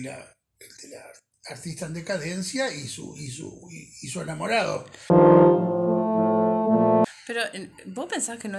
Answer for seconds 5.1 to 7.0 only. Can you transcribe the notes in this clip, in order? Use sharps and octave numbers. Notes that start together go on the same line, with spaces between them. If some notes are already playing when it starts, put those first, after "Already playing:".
Already playing: G2 D#3 F3
A2 F3
A3
A2 F3
A#2 F3 A3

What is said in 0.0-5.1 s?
la, artista en decadencia y su, y su, y, su enamorado.